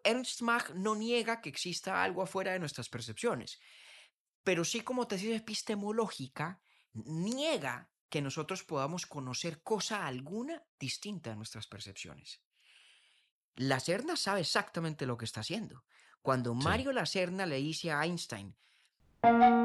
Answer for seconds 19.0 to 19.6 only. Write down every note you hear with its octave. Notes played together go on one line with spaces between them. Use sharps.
A#3 F5
F#5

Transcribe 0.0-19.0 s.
Ernst Mach no niega que exista algo afuera de nuestras percepciones, pero sí como tesis epistemológica niega que nosotros podamos conocer cosa alguna distinta de nuestras percepciones. La Serna sabe exactamente lo que está haciendo. Cuando Sí. Mario Lacerna le dice a Einstein